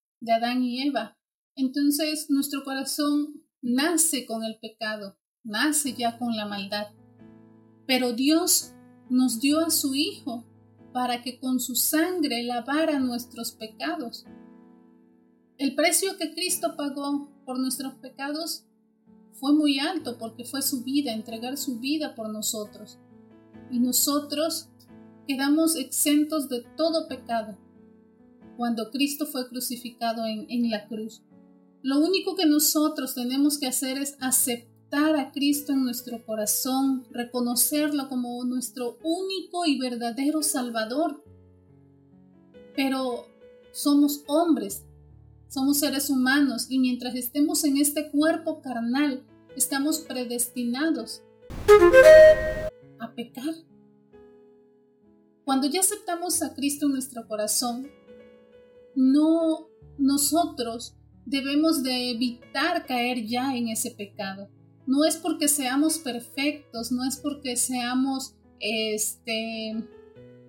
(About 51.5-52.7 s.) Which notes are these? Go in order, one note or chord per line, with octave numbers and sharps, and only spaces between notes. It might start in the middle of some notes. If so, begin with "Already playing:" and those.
G#4
F4
C5
D#5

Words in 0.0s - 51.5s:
de Adán y Eva. Entonces nuestro corazón nace con el pecado, nace ya con la maldad. Pero Dios nos dio a su Hijo para que con su sangre lavara nuestros pecados. El precio que Cristo pagó por nuestros pecados fue muy alto porque fue su vida, entregar su vida por nosotros. Y nosotros quedamos exentos de todo pecado cuando Cristo fue crucificado en, la cruz. Lo único que nosotros tenemos que hacer es aceptar a Cristo en nuestro corazón, reconocerlo como nuestro único y verdadero Salvador. pero somos hombres, somos seres humanos y mientras estemos en este cuerpo carnal, estamos predestinados